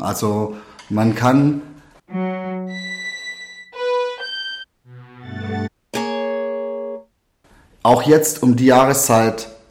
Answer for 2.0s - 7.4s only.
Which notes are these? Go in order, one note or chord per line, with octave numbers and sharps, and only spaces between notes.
F#3
B6
B4
G6
B2
G2 A3 F#5 A6
A#3 G#4 C#5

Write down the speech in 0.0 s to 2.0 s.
Also man kann